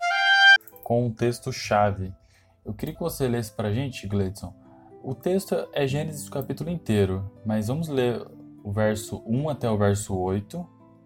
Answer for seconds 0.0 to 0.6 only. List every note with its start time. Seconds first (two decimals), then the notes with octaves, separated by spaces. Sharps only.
0.01 F5
0.11 G5